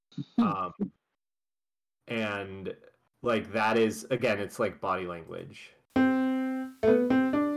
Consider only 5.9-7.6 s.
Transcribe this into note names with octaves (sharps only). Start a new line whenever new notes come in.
C4
A3
B3
C4
D4